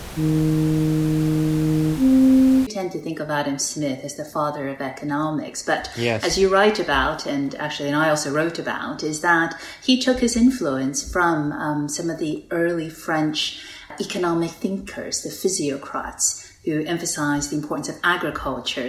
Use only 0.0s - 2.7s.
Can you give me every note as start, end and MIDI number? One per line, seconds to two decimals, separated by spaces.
0.17 1.93 51
1.99 2.61 60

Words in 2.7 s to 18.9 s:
tend to think of Adam Smith as the father of economics. But yes. as you write about, and actually, and I also wrote about, is that he took his influence from um, some of the early French economic thinkers, the physiocrats, who emphasized the importance of agriculture.